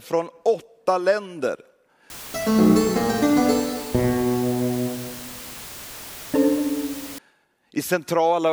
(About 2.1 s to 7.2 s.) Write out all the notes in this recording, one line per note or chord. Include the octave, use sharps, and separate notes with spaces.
E5
A3
B1
A4
A#2
G5
D4
B3
A4
B2
C#4 D4 A4 C5